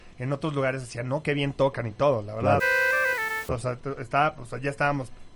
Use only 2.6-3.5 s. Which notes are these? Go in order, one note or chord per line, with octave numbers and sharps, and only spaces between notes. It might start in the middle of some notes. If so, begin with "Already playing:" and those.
Already playing: B4 C5
D5
B4
A4
A4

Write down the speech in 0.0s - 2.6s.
en otros lugares decían, no, qué bien tocan y todo, la verdad.